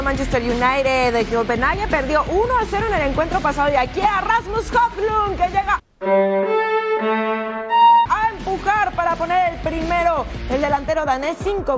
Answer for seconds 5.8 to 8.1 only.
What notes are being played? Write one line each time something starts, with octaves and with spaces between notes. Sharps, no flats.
G3
A4
A3
A#5